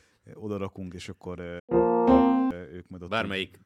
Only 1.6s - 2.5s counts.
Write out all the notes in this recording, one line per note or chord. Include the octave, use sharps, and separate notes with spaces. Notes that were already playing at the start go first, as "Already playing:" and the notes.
F3 A#3
C4